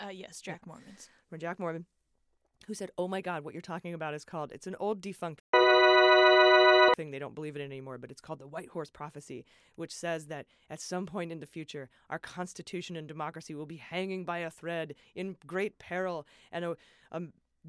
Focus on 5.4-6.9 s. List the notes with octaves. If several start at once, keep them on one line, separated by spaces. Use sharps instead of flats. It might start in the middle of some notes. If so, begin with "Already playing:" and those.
F#4 B4 D#5 B5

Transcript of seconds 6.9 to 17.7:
thing. They don't believe it anymore, but it's called the White Horse Prophecy, which says that at some point in the future, our Constitution and democracy will be hanging by a thread in great peril, and a, a